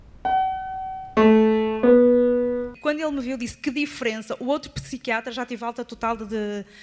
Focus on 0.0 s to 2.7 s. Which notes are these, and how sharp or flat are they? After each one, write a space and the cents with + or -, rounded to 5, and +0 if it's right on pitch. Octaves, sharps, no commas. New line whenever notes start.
F#5 +40
A3 -10
B3 -15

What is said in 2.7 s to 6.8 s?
quando ele me viu, disse que diferença. O outro psiquiatra já tive alta total de,